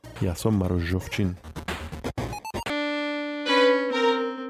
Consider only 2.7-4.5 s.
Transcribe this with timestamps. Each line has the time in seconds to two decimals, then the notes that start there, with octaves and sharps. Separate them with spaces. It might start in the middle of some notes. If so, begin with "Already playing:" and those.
Already playing: D4
3.47 C#4 B4
3.92 C4 A#4